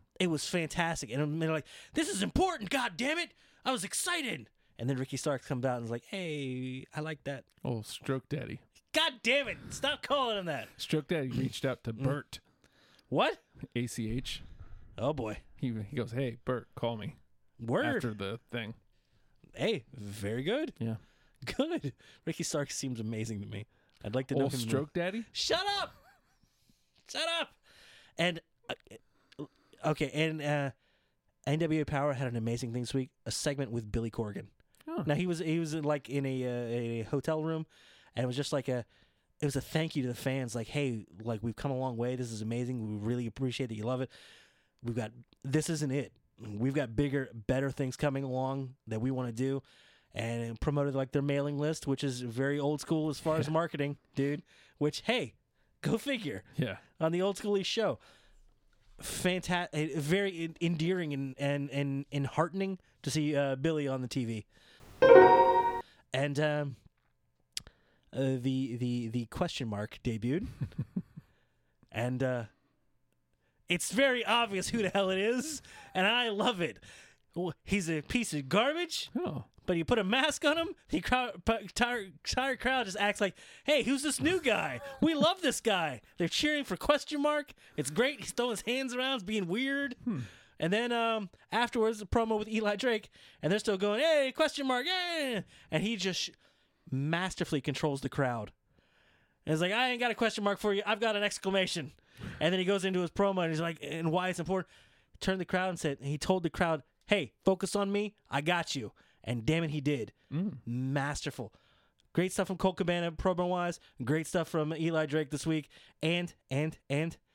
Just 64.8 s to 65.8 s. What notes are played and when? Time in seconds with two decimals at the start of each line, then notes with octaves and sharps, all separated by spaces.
65.02 C5
65.09 A#4
65.15 F#4
65.22 A#5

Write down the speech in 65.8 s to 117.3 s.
and um, uh, the the the question mark debuted, and uh, it's very obvious who the hell it is, and I love it. He's a piece of garbage Oh. but you put a mask on him, the crowd, entire, entire crowd just acts like, "Hey, who's this new guy? We love this guy." They're cheering for question mark. It's great. He's throwing his hands around, he's being weird. And then um, afterwards, the promo with Eli Drake, and they're still going, "Hey, question mark, yeah!" And he just masterfully controls the crowd. And it's like, "I ain't got a question mark for you. I've got an exclamation." And then he goes into his promo, and he's like, "And why it's important." Turned the crowd and said, and he told the crowd, "Hey, focus on me. I got you." And damn it, he did. Masterful. Great stuff from Colt Cabana promo wise. Great stuff from Eli Drake this week. And and and